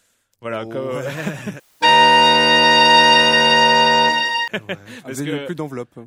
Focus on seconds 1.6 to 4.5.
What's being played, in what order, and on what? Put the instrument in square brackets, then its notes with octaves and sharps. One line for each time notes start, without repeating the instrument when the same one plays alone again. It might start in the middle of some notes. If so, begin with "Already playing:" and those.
[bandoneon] D#2 D#4 B4 [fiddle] A#5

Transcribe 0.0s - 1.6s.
Voilà. Oh, comme- ouais, ouais.